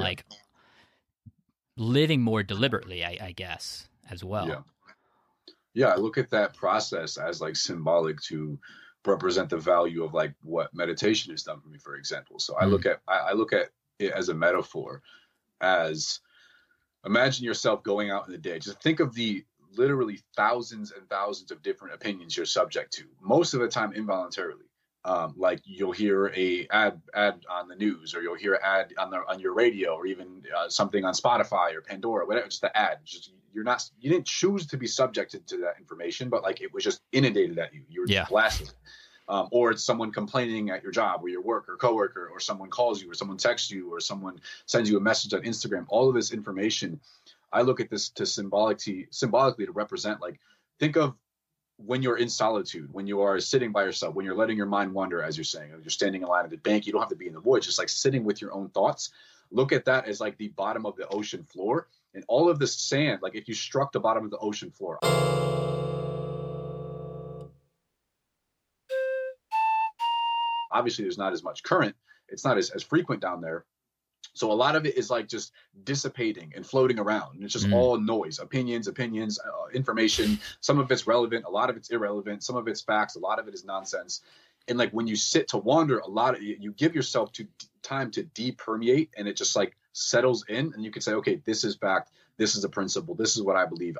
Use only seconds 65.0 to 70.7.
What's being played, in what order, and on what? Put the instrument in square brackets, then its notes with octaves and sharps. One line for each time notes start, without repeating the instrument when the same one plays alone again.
[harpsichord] D2 C#3 E3 A#4 C6
[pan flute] C5
A5
A#5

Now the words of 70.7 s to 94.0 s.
obviously there's not as much current, it's not as, as frequent down there. So a lot of it is like just dissipating and floating around. And it's just mm. all noise, opinions, opinions, uh, information. Some of it's relevant, a lot of it's irrelevant. Some of it's facts, a lot of it is nonsense. And like when you sit to wander, a lot of you give yourself to time to depermeate, and it just like settles in, and you can say, okay, this is fact, this is a principle, this is what I believe.